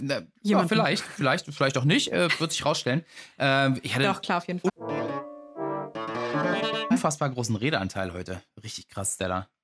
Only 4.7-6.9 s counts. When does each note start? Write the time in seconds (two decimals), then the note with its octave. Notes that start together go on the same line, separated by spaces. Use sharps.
4.79 A2 E3 A#3
4.89 D3
4.98 A#2
5.08 C#3
5.56 D3 G3 A#3 E4
5.95 A2
6.07 A2
6.15 A#2
6.33 A#2 D3 A3 C#4
6.43 F3
6.52 G3
6.62 A3
6.73 A3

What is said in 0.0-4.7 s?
Na, ja, vielleicht, vielleicht, vielleicht auch nicht. Äh, wird sich rausstellen. Ähm, ich hatte Doch, klar, auf jeden Fall.